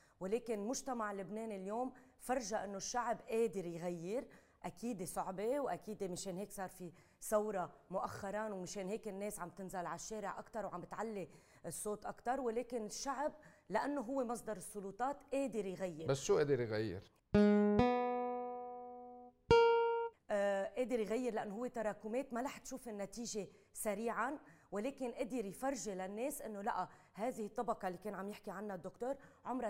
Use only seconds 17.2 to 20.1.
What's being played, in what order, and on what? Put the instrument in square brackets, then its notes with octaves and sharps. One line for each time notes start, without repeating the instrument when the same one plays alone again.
[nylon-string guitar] G#3
B3
A#4